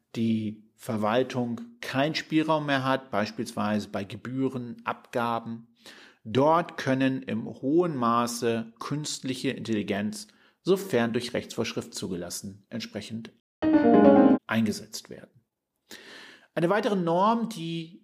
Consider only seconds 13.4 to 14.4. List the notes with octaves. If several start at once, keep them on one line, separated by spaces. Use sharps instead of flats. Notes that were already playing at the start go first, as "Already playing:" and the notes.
D#4
D4
A#3
G#3
C#4
C4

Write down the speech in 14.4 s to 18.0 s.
eingesetzt werden. Eine weitere Norm, die